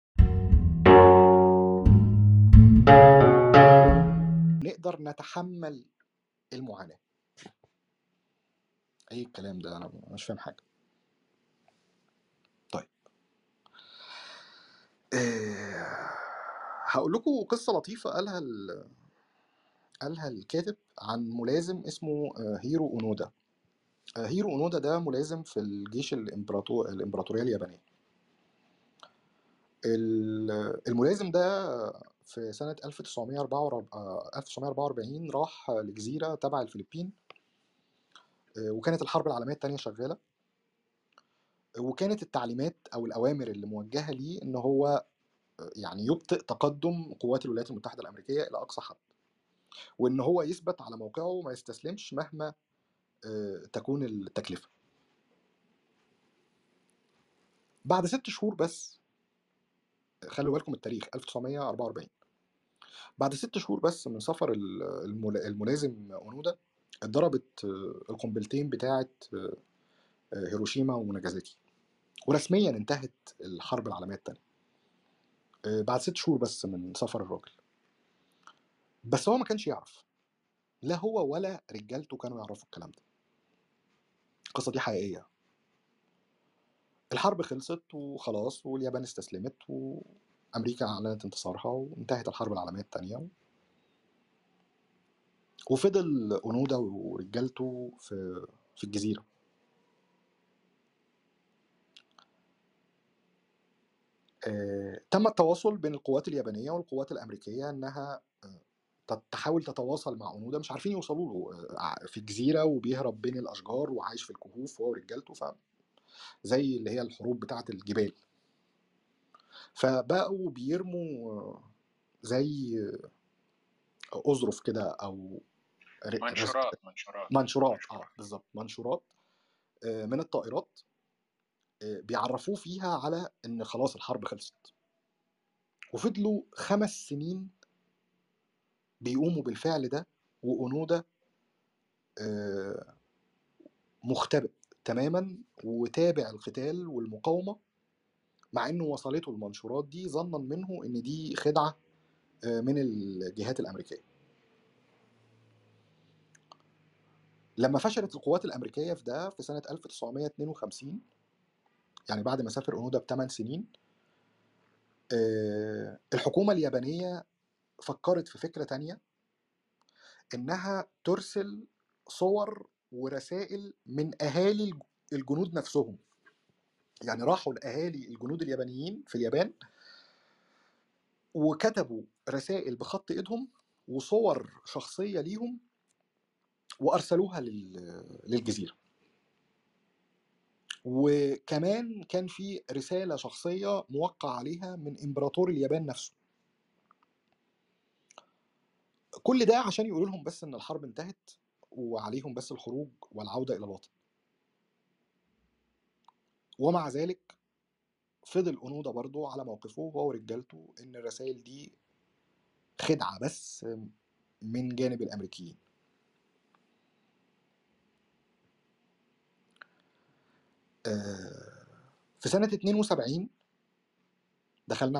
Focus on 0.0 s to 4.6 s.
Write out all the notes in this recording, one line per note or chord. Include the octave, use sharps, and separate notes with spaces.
F#2
E2
F#2
G#2
A2
B2
C#3
B2
C#3
E3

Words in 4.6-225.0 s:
نقدر نتحمل المعاناة. أي الكلام ده؟ أنا مش فاهم حاجة. طيب. أه هقول لكم قصة لطيفة قالها ال... قالها الكاتب عن ملازم اسمه آه، هيرو أونودا. آه، هيرو أونودا ده ملازم في الجيش الإمبراطور الإمبراطورية اليابانية. ال- الملازم ده في سنة 1944 آه، 1944 راح لجزيرة تبع الفلبين وكانت الحرب العالمية التانية شغالة. وكانت التعليمات أو الأوامر اللي موجهة ليه إن هو يعني يبطئ تقدم قوات الولايات المتحدة الأمريكية إلى أقصى حد. وإن هو يثبت على موقعه وما يستسلمش مهما آه، تكون التكلفة. بعد ست شهور بس خلوا بالكم التاريخ 1944 بعد ست شهور بس من سفر ال- الملا- الملازم أونودا اتضربت آه، القنبلتين بتاعه آه، هيروشيما وناجازاكي. ورسميا انتهت الحرب العالمية الثانية بعد ست شهور بس من سفر الراجل. بس هو ما كانش يعرف. لا هو ولا رجالته كانوا يعرفوا الكلام ده. القصة دي حقيقية. الحرب خلصت وخلاص واليابان استسلمت وأمريكا أعلنت انتصارها وانتهت الحرب العالمية الثانية وفضل اونودا ورجالته في في الجزيرة. آه، تم التواصل بين القوات اليابانية والقوات الأمريكية إنها آه، تحاول تتواصل مع اونودا مش عارفين يوصلوا له آه، في جزيرة وبيهرب بين الأشجار وعايش في الكهوف هو ورجالته ف زي اللي هي الحروب بتاعة الجبال. فبقوا بيرموا زي أظرف كده رس- منشورات منشورات منشورات آه بالظبط منشورات آه، من الطائرات آه، بيعرفوه فيها على إن خلاص الحرب خلصت. وفضلوا خمس سنين بيقوموا بالفعل ده وأونودا آه، مختبئ تماما وتابع القتال والمقاومة مع إنه وصلته المنشورات دي ظنا منه إن دي خدعة آه، من الجهات الأمريكية. لما فشلت القوات الأمريكية في ده في سنة 1952 يعني بعد ما سافر أونودا بثمان سنين آه، الحكومة اليابانية فكرت في فكرة تانية إنها ترسل صور ورسائل من أهالي الج- الجنود نفسهم. يعني راحوا لأهالي الجنود اليابانيين في اليابان وكتبوا رسائل بخط إيدهم وصور شخصية ليهم وأرسلوها لل- للجزيرة. وكمان كان في رسالة شخصية موقع عليها من إمبراطور اليابان نفسه. كل ده عشان يقولوا لهم بس إن الحرب انتهت وعليهم بس الخروج والعودة إلى الوطن. ومع ذلك فضل اونودا برضو على موقفه هو ورجالته إن الرسائل دي خدعة بس من جانب الأمريكيين. آه، في سنة 72 دخلنا